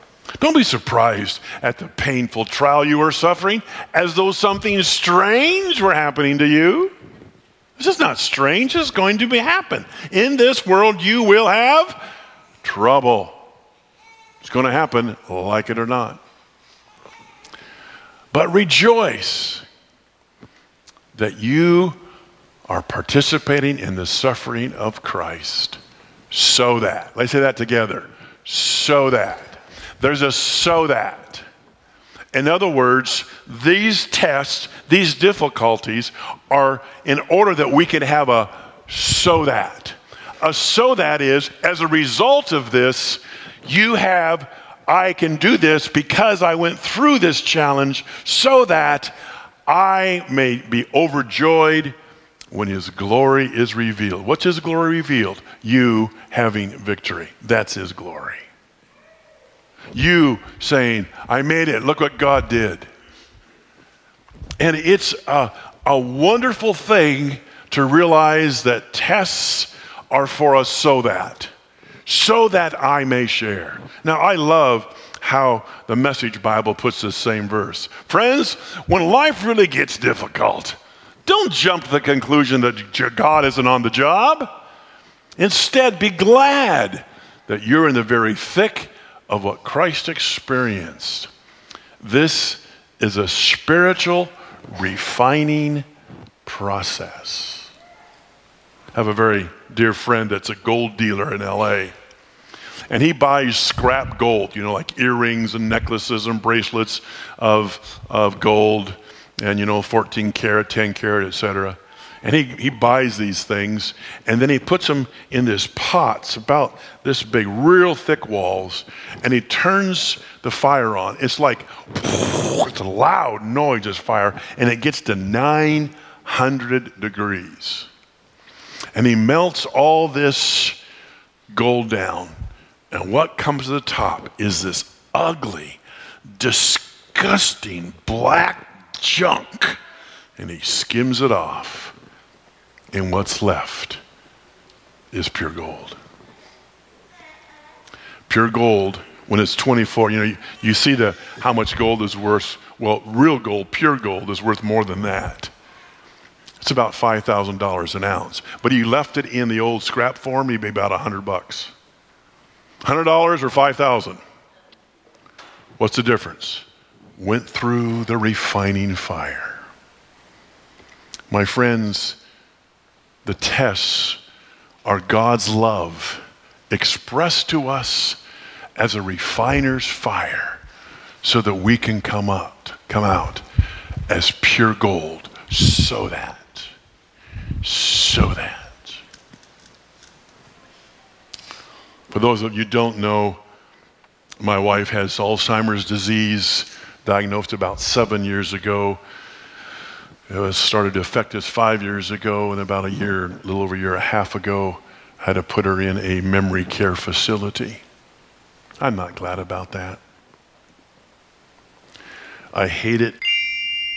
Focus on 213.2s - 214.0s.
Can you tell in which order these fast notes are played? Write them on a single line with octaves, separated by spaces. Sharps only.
C7 F7 D7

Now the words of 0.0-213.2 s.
Don't be surprised at the painful trial you are suffering as though something strange were happening to you. This is not strange, it's going to be happen. In this world you will have trouble. It's going to happen like it or not. But rejoice that you are participating in the suffering of Christ so that, let's say that together, so that there's a so that. In other words, these tests, these difficulties are in order that we can have a so that. A so that is, as a result of this, you have, I can do this because I went through this challenge so that I may be overjoyed when his glory is revealed. What's his glory revealed? You having victory. That's his glory. You saying, I made it, look what God did. And it's a, a wonderful thing to realize that tests are for us so that, so that I may share. Now, I love how the Message Bible puts this same verse. Friends, when life really gets difficult, don't jump to the conclusion that God isn't on the job. Instead, be glad that you're in the very thick of what Christ experienced. This is a spiritual refining process. I have a very dear friend that's a gold dealer in LA. And he buys scrap gold, you know, like earrings and necklaces and bracelets of, of gold and, you know, 14 karat, 10 karat, etc. And he, he buys these things and then he puts them in this pots about this big, real thick walls, and he turns the fire on. It's like, it's a loud noise, this fire, and it gets to 900 degrees. And he melts all this gold down. And what comes to the top is this ugly, disgusting black junk. And he skims it off and what's left is pure gold. Pure gold, when it's 24, you know, you, you see the, how much gold is worth. Well, real gold, pure gold, is worth more than that. It's about $5,000 an ounce. But you left it in the old scrap form, it'd be about 100 bucks. $100 or 5000 What's the difference? Went through the refining fire. My friends, the tests are God's love expressed to us as a refiner's fire so that we can come out, come out as pure gold so that, so that. For those of you don't know, my wife has Alzheimer's disease, diagnosed about seven years ago. It started to affect us five years ago, and about a year, a little over a year a half ago, I had to put her in a memory care facility. I'm not glad about that. I hate it.